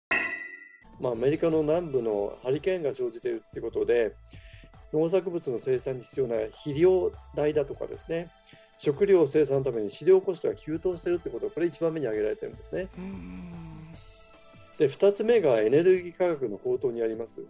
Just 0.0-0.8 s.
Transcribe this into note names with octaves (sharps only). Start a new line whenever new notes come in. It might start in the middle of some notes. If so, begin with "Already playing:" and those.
A#6 B6 D#7 E7